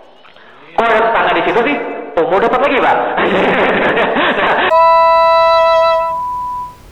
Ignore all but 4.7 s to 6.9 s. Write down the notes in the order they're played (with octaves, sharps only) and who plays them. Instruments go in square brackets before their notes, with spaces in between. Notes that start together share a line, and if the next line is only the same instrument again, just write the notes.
[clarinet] E5 [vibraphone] B5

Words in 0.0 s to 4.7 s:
Kok ada tetangga di situ sih? Oh, mau dapat lagi, Pak? nah,